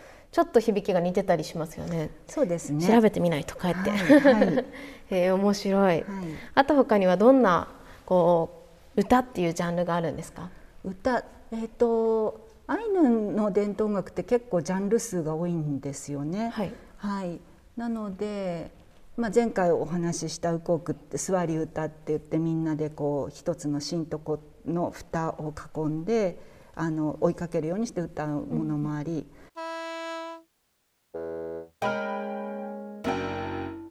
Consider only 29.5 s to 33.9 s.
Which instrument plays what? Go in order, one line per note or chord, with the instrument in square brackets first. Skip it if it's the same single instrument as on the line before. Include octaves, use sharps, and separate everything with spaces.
[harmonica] E4
[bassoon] E2
[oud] G#3 A#3 [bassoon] C#4 [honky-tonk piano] G5 B5 F6
[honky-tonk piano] F#1 F#2 G5 [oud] D4 E4